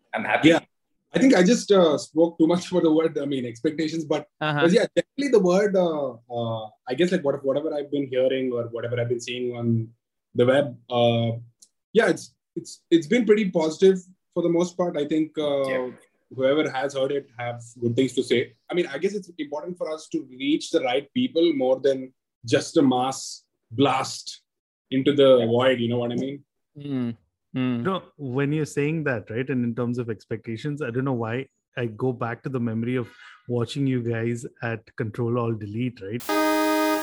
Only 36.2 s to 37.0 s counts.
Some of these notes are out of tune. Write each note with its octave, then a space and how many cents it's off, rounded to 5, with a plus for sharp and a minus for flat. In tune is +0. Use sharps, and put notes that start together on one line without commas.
D#4 +0 G#4 -15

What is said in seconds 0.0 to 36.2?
I'm happy. Yeah. I think I just uh, spoke too much for the word. I mean, expectations, but uh-huh. yeah, definitely the word. Uh, uh, I guess like what, whatever I've been hearing or whatever I've been seeing on the web. Uh, yeah, it's it's it's been pretty positive for the most part. I think uh, yeah. whoever has heard it have good things to say. I mean, I guess it's important for us to reach the right people more than just a mass blast into the yeah. void. You know what I mean? Mm. Mm. You know, when you're saying that, right, and in terms of expectations, I don't know why I go back to the memory of watching you guys at Control ALT Delete, right?